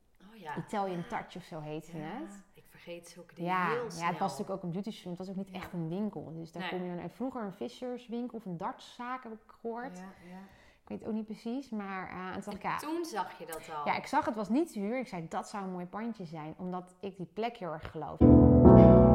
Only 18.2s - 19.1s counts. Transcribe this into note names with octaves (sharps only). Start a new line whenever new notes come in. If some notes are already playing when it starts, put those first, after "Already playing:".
Already playing: E1 D2 D3 B3 E4
B1 B2 F#3 A3 E4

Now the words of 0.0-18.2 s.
Oh ja. Italian Touch of zo heette Ja, het. Ik vergeet zulke dingen Ja, heel ja, snel. het was natuurlijk ook een beauty salon. Het was ook niet Ja. echt een winkel. Dus daar Nee. kom je dan uit. Vroeger een visserswinkel of een dartszaak heb ik gehoord. Ja, ja. Ik weet het ook niet precies. Maar eh, en toen ik, ja, Toen zag je dat al. ja, ik zag het was niet huur. Ik zei, dat zou een mooi pandje zijn. Omdat ik die plek heel erg geloof.